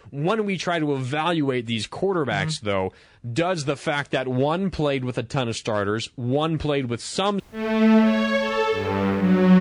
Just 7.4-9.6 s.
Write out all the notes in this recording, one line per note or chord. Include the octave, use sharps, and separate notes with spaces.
A3
C#5
A4
G2
F#3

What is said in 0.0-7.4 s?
When we try to evaluate these quarterbacks, Mm-hmm. though, does the fact that one played with a ton of starters, one played with some